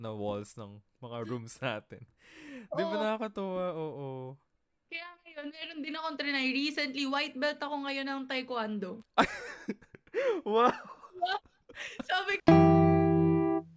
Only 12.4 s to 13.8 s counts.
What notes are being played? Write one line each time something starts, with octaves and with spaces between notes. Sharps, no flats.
F#2 E3 E4 G4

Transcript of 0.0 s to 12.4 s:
na walls ng mga rooms natin. Di ba nakakatuwa? Oo. Kaya ngayon, meron din akong trinay. Recently, white belt ako ngayon ng taekwondo. wow! Sabi